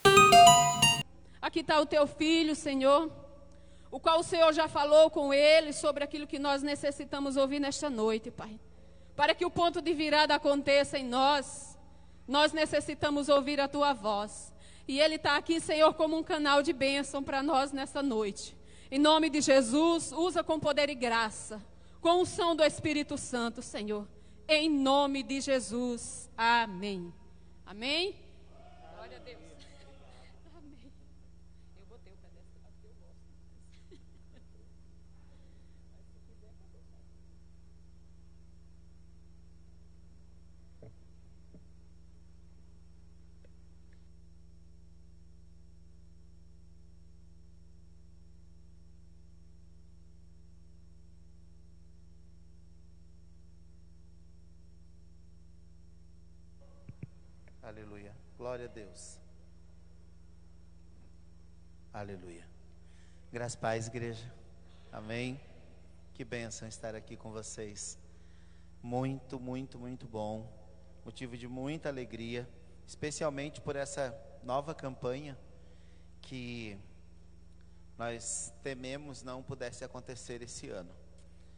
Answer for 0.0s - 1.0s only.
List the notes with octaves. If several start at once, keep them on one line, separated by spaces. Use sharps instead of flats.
G4
D#6
F5
B5
A#5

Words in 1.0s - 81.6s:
aqui está o teu filho, Senhor o qual o Senhor já falou com ele sobre aquilo que nós necessitamos ouvir nesta noite, Pai. Para que o ponto de virada aconteça em nós, nós necessitamos ouvir a tua voz. E Ele está aqui, Senhor, como um canal de bênção para nós nessa noite. Em nome de Jesus, usa com poder e graça, com o som do Espírito Santo, Senhor. Em nome de Jesus. Amém. Amém? Glória a Deus. Aleluia. Glória a Deus. Aleluia. Graças paz, igreja. Amém. Que bênção estar aqui com vocês. Muito, muito, muito bom. Motivo de muita alegria, especialmente por essa nova campanha que nós tememos não pudesse acontecer esse ano.